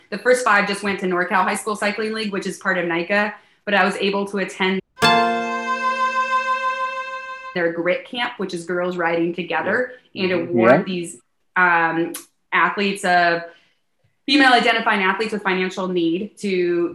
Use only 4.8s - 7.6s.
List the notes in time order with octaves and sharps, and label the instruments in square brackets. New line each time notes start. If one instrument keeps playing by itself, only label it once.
[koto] A#3 F4 A5 [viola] C5